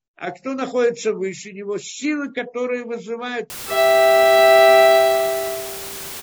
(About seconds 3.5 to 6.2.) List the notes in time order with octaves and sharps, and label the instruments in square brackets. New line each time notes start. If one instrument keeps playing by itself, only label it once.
[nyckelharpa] G4 E5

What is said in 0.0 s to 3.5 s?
А кто находится выше него? Силы, которые вызывают,